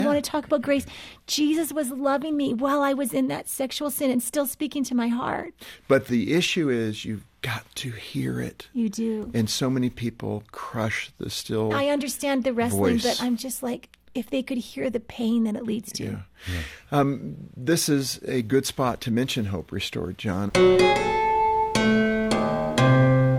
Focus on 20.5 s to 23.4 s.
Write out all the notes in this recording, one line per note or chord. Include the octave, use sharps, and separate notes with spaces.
F#3
G#4
A4
A3
D#2
C3